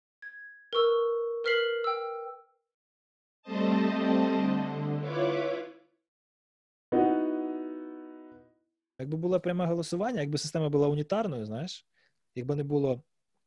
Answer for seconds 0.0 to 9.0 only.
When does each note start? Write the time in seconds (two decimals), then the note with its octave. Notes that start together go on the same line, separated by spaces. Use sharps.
0.22 G#6
0.73 A#4 B4 C#6 E6
1.44 A#4 B4 F6 B6 C7 F#7
1.84 G5 E6
3.42 G3 A3 C4 C5 D#5 A5
4.36 D3
4.99 E4 F4 B4 C#5 D6
6.92 B3 D#4 E4 F#4